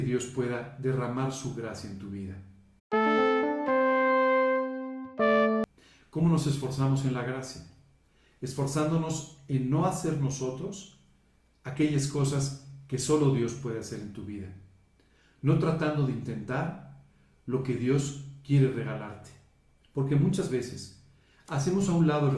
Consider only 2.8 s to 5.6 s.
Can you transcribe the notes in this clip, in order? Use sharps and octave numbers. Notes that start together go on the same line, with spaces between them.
A3 A4
D4
C4
D4
C4 C5
A3 D5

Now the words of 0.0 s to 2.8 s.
Dios pueda derramar su gracia en tu vida.